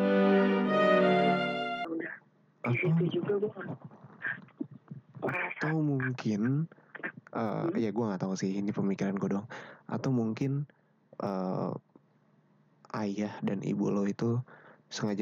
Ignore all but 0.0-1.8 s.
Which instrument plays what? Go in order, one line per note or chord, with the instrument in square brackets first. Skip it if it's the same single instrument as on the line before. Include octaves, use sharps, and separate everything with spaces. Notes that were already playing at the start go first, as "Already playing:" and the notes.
Already playing: [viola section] G3 B3 D4
A#4
D3 F#3 B3 D4 D#5
F5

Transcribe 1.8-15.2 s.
udah di situ juga gue merasa atau mungkin eh, Hmm? ya gue nggak tahu sih ini pemikiran gue dong. Atau mungkin eh, ayah dan ibu lo itu sengaja